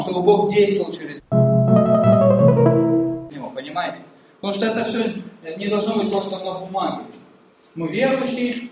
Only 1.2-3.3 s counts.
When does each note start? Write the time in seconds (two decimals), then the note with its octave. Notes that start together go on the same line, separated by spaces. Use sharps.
1.32 C3 F3 G#3 E5
1.68 B2 F#3 A3 E5
1.76 D#5
1.86 E5
1.94 D#5
2.04 A#2 G3 E5
2.12 D#5
2.21 C#5
2.30 C5
2.39 C3 E3 A3 C#5
2.48 B4
2.57 A#4
2.66 E4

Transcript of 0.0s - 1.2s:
чтобы Бог действовал через